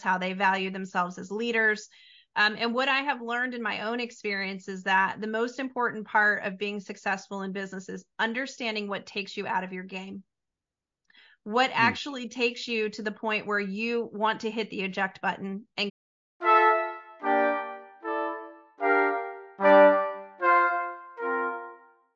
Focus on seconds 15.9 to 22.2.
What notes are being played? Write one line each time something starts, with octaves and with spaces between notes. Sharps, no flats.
F4 A4 E5
A#3 D4 G4 D5 G5
E4 A4 D5
D4 G4 A#4 F5
G3 D4 G4 D5
F4 C5 F5
C4 F4 A#4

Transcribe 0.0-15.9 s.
how they value themselves as leaders. Um, and what I have learned in my own experience is that the most important part of being successful in business is understanding what takes you out of your game. What hmm. actually takes you to the point where you want to hit the eject button and